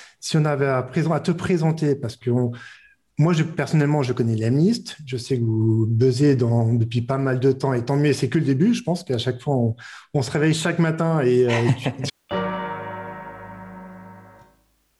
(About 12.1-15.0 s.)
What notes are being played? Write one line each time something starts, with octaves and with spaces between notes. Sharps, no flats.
G#1 F#3 A#4 D5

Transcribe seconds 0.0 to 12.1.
si on avait à, présent, à te présenter, parce que moi, je, personnellement, je connais l'amniste. Je sais que vous buzzez depuis pas mal de temps et tant mieux. C'est que le début. Je pense qu'à chaque fois, on, se réveille chaque matin et euh,